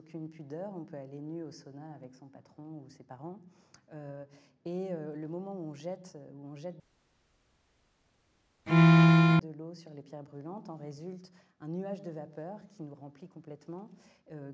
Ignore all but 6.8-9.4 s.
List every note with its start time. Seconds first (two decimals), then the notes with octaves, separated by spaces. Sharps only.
8.69 E3 F4